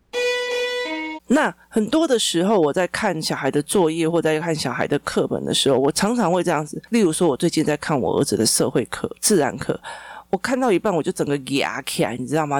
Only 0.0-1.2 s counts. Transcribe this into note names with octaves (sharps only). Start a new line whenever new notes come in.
B4
B4
D#4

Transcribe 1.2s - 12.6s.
那很多的时候，我在看小孩的作业或在看小孩的课本的时候，我常常会这样子。例如说，我最近在看我儿子的社会课、自然课。我看到一半，我就整个牙起来，你知道吗？